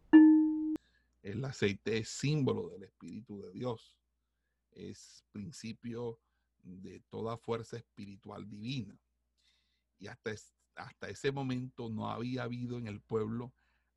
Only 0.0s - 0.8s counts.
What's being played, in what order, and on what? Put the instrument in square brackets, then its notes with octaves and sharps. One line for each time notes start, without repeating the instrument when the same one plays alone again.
[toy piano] D#4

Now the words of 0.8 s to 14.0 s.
El aceite es símbolo del Espíritu de Dios, es principio de toda fuerza espiritual divina. Y hasta, hasta ese momento no había habido en el pueblo